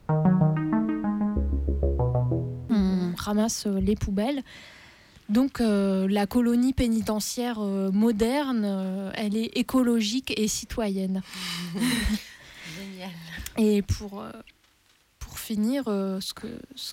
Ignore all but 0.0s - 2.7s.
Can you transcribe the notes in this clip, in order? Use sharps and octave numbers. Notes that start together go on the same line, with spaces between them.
D#3
F#3
D#3
D#4
A3
D#4
G#3
G#3
C#2
C#2
C#2
C#2
B2
B2
E2